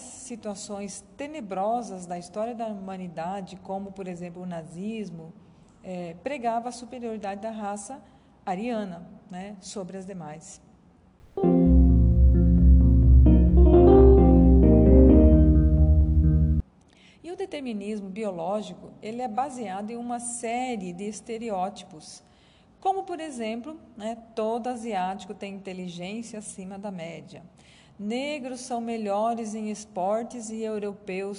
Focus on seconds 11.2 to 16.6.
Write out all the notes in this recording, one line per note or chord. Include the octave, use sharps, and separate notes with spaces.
G4
F3 C4 F4
C2
A#2
C2
F3
C2
A#2
C2
F3 A#3 D#4
C2
F4
D#4
A#2 C4 F4
D#4 G4
C2
F3 C4 F4
C2
A#2 A#3 D#4
C2 G3 C4
D#2 A#3 D#4
D#3
D#3
D#2
D#2
D#3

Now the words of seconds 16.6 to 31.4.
E o determinismo biológico ele é baseado em uma série de estereótipos, como por exemplo, né, todo asiático tem inteligência acima da média. Negros são melhores em esportes e europeus